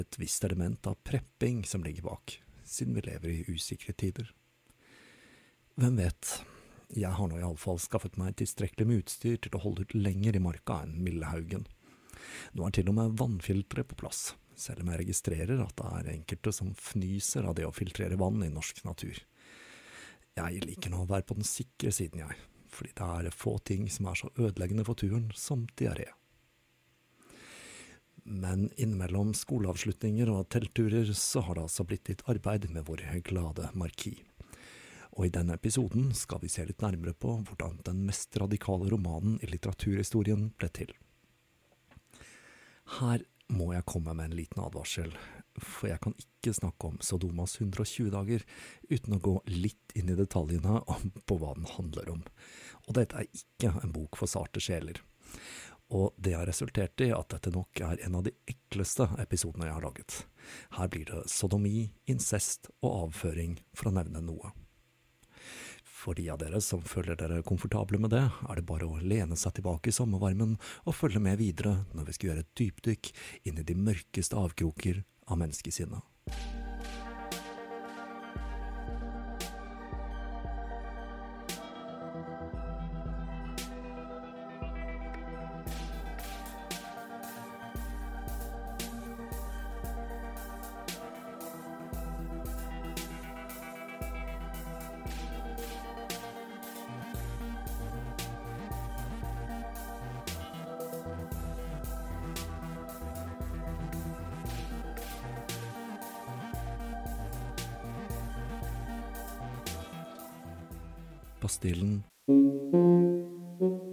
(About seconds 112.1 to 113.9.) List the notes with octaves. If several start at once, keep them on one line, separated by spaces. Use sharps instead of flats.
C#3
F3
F#3